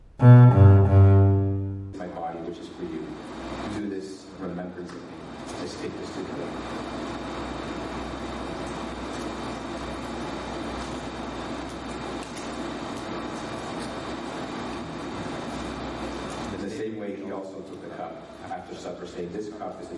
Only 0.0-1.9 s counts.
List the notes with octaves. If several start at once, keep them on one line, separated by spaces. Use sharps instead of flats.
B2
G2
G2